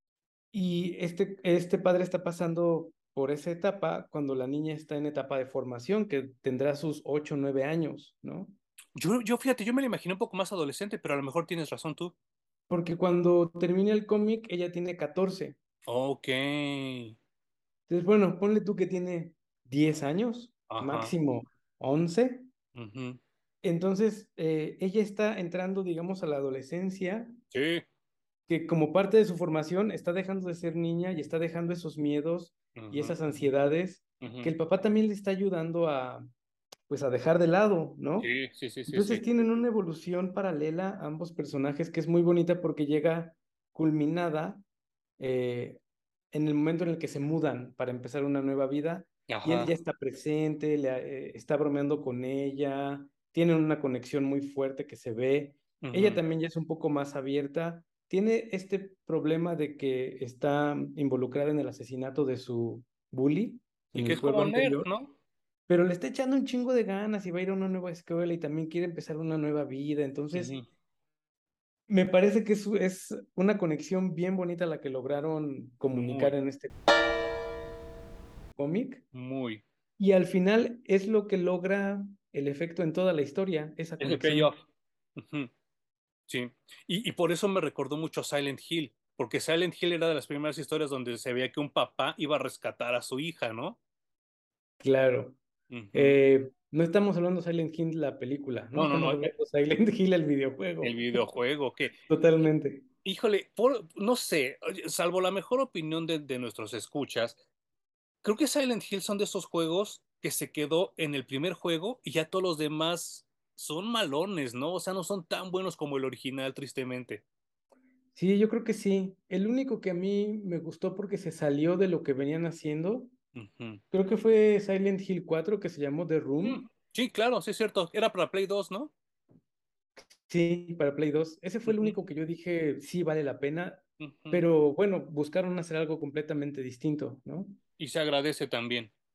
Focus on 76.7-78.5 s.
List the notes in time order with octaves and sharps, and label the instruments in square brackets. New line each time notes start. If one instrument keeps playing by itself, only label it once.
[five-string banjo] E4 A#4 D5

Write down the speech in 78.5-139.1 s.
cómic. Muy. Y al final es lo que logra el efecto en toda la historia, esa conexión. Sí, y, y por eso me recordó mucho a Silent Hill, porque Silent Hill era de las primeras historias donde se veía que un papá iba a rescatar a su hija, ¿no? Claro. eh, no estamos hablando de Silent Hill la película, no, no, no, no. Silent Hill el videojuego. El videojuego, que. Totalmente. Híjole, no sé, salvo la mejor opinión de, de nuestros escuchas, creo que Silent Hill son de esos juegos que se quedó en el primer juego y ya todos los demás son malones, ¿no? O sea, no son tan buenos como el original, tristemente. Sí, yo creo que sí. El único que a mí me gustó porque se salió de lo que venían haciendo Creo que fue Silent Hill 4 que se llamó The Room. Mm, sí, claro, sí es cierto. Era para Play 2, ¿no? Sí, para Play 2. Ese fue el único que yo dije, sí, vale la pena. Pero bueno, buscaron hacer algo completamente distinto, ¿no? Y se agradece también.